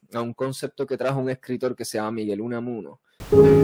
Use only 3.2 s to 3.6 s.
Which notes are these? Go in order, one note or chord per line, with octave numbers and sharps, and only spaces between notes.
G#1 F#2 D#3 G#4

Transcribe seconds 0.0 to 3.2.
a un concepto que trajo un escritor que se llama Miguel Unamuno,